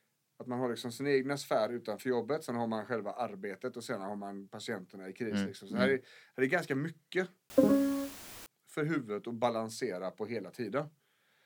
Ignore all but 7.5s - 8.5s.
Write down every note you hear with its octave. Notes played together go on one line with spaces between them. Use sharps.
C4
G#3
C#4